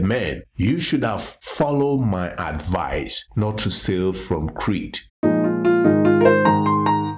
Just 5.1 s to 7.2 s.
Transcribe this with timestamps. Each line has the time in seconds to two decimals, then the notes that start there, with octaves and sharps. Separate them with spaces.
5.23 A#2 F3 G#3 D#4
5.44 F4
5.65 F4
5.84 G#2 D#3 G#3 D#4
6.05 F4
6.21 A#4
6.25 C5
6.45 G#2 D#3 G#3 A#5
6.66 C6
6.86 A#5